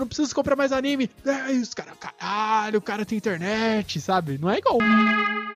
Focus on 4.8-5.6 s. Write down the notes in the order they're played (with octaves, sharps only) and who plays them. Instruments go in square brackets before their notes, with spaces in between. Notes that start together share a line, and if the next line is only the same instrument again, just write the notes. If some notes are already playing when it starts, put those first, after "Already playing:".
Already playing: [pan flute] A3 [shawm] G#4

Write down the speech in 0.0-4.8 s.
não preciso comprar mais anime. É, os caras, caralho, o cara tem internet, sabe? Não é igual